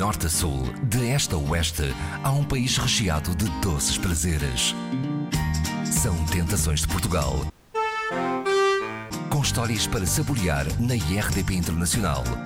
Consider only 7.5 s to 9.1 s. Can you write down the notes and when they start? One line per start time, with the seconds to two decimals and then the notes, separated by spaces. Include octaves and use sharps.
7.75 A4
8.11 C3 F3 C4
8.46 G4
8.80 A2